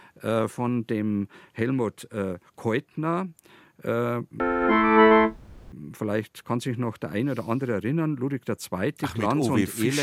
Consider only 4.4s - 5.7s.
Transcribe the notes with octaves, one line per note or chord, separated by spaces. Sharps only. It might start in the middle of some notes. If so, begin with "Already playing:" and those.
Already playing: C4 F4 A4
A3 E4 A4 C6
D6
B5
C6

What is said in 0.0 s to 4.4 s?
äh, von dem Helmut äh, Keutner. Äh,